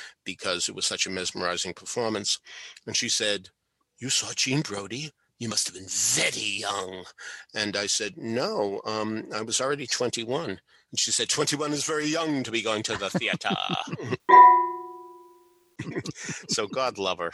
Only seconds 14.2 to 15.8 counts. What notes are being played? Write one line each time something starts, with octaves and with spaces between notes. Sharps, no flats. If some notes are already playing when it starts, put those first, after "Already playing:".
F4 F#4 E5 F#5 B5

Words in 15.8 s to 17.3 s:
so God love her.